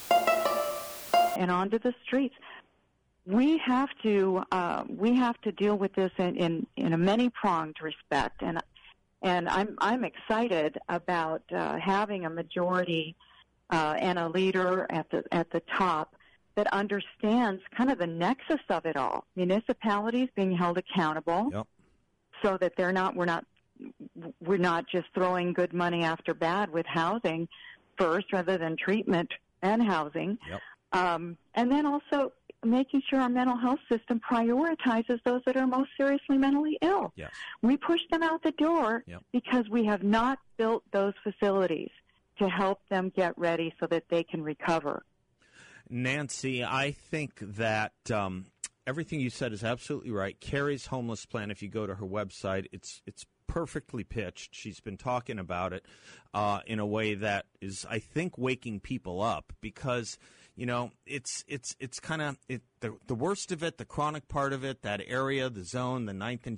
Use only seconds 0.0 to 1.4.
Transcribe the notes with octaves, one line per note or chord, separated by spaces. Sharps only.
F5
E5
D5
F5